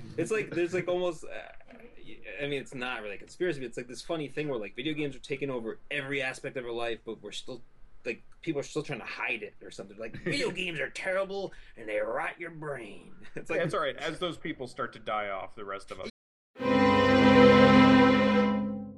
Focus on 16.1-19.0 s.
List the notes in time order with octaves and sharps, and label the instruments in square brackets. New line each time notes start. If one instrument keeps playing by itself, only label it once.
[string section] G1 C#2 C4 B4